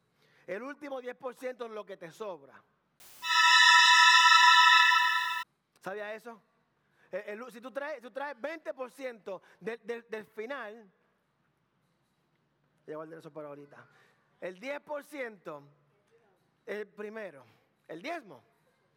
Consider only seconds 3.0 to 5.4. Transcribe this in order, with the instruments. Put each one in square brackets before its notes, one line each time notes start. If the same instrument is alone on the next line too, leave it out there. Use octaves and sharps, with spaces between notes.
[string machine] B5 E6 A6 A#6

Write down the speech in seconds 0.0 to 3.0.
El último 10% es lo que te sobra.